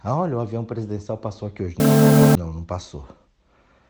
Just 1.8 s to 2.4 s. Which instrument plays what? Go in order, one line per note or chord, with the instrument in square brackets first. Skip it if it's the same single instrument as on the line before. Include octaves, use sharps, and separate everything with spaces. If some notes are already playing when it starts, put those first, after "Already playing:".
Already playing: [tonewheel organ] D3 A3 C4